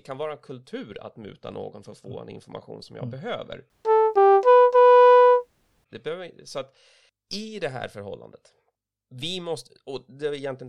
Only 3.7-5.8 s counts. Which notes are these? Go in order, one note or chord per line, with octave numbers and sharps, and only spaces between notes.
A4
G4
B4
B4